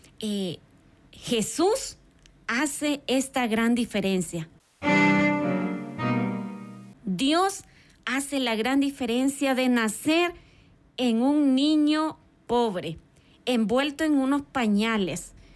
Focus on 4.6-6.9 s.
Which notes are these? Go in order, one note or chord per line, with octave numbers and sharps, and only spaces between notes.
C3 E3 G3 D4
C#3 F#3 A#3
B2 G3 A#3 D#4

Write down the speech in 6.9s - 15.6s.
Dios hace la gran diferencia de nacer en un niño pobre, envuelto en unos pañales,